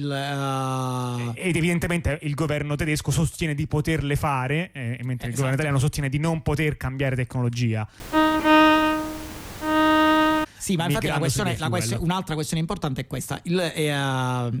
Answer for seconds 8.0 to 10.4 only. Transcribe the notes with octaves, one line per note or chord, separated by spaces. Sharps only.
D#4
D#4
D#4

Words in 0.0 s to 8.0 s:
Uh... Ed evidentemente il governo tedesco sostiene di poterle fare, eh, mentre esatto. il governo italiano sostiene di non poter cambiare tecnologia.